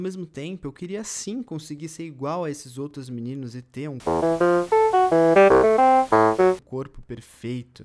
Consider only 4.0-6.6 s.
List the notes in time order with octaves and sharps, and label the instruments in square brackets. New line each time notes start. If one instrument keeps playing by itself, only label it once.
[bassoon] E2
E3
F3
A4
F#4
E3
G3
C2
A3
C4
A2
F#3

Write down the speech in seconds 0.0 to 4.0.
mesmo tempo eu queria sim conseguir ser igual a esses outros meninos e ter um